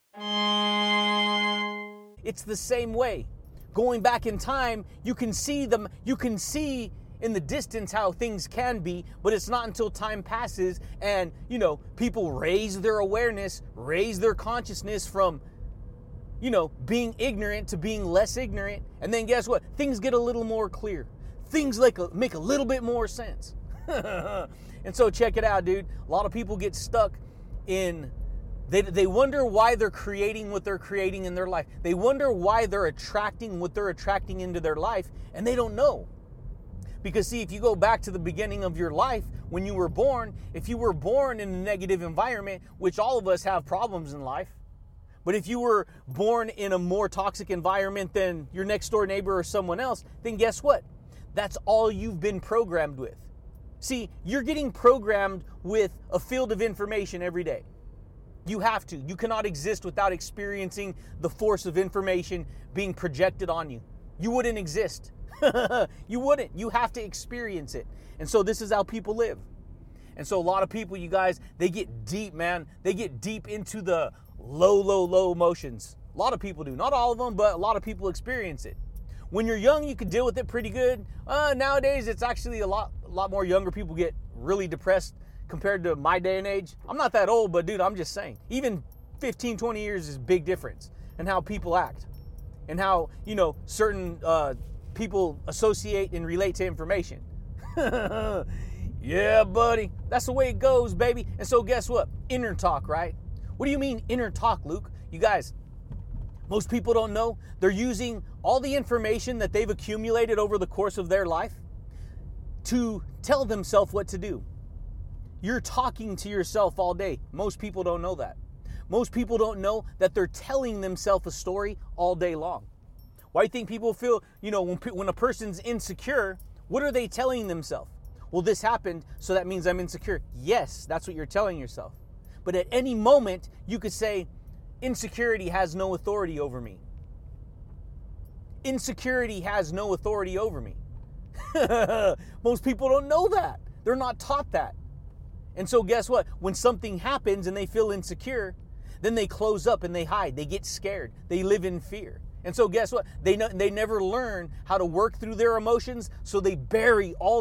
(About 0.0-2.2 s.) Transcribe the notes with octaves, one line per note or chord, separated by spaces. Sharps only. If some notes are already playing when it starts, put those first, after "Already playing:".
G#3 C6